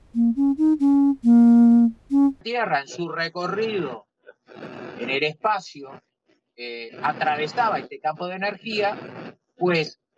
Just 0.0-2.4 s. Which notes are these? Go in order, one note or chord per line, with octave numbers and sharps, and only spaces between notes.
A#3
C#4
D#4
C#4
A#3
C#4